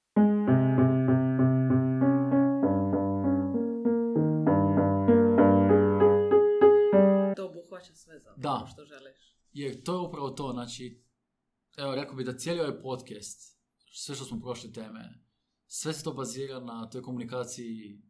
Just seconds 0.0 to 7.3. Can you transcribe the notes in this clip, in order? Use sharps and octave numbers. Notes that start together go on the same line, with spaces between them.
G#3
C3
C3
C3
C3
C3
C#4
C#4
G2
G2
C#4
A#3
A#3
D#3
G2
G2
A#3
G2
G#4
G#4
G#4
G#4
G3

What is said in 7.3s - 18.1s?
to obuhvaća sve za Da. što želiš. jer to je upravo to, znači, evo, rekao bi da cijeli ovaj podcast, sve što smo prošli teme, sve se to bazira na toj komunikaciji,